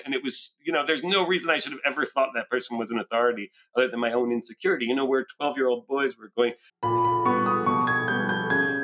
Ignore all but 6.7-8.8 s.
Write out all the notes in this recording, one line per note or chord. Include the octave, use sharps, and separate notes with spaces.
A#2 B5
B5
G3 B3 C#6
D#6
B2 C#6
G#6
G3 B3 G6
G6
C#3 G#6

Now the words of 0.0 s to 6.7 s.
And it was, you know, there's no reason I should have ever thought that person was an authority other than my own insecurity. You know, we're 12 year old boys, we're going